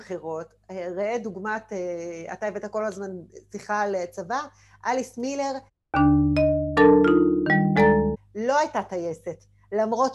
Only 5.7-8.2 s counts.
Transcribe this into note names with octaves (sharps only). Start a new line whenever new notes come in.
D#2 D3 D4
D#5
F#3 D4 A4 A#4 A5 A6
D#4 F4
D#3 G3
D2 G#3 A4 D5 A#5 A6